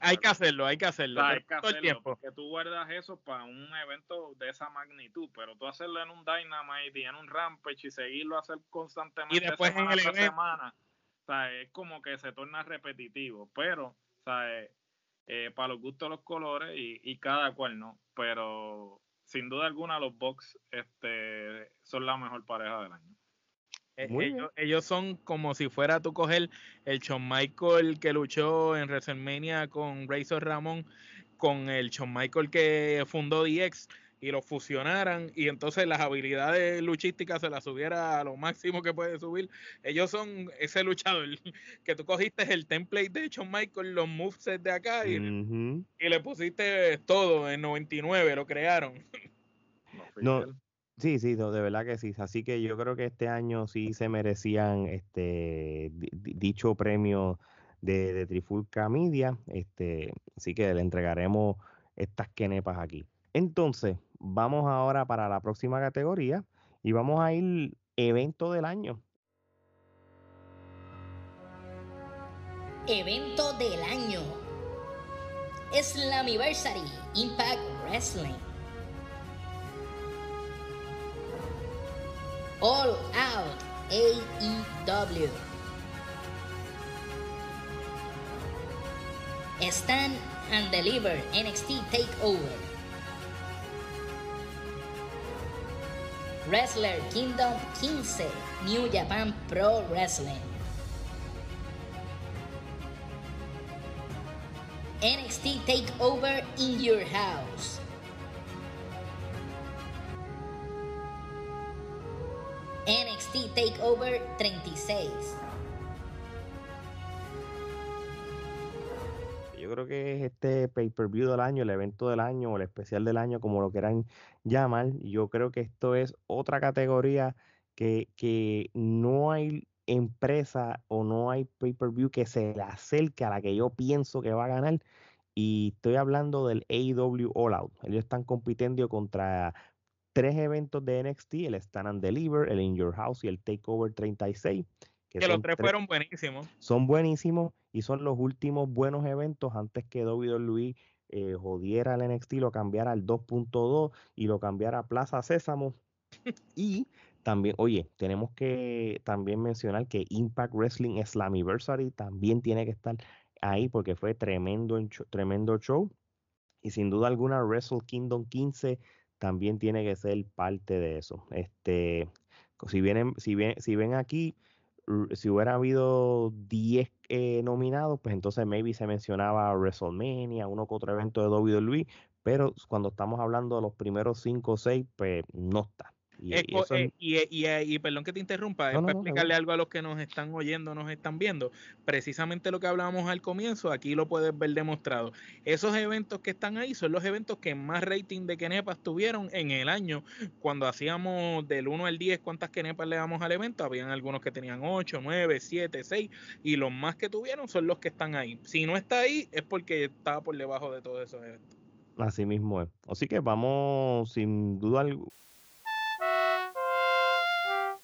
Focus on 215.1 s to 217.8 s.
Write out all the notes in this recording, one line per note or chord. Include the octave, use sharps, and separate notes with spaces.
A5
F#4 E5
C5 F5
G4